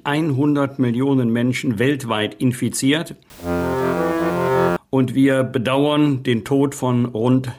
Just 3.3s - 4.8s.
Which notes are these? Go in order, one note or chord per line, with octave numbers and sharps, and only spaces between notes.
F2
C3
F2
E3
F2
C3
F2